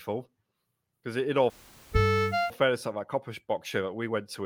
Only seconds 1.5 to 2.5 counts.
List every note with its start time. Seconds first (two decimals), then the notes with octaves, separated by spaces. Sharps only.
1.95 G2 A4
2.32 F5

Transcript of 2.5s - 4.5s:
fairness, at that Copper Box show that we went to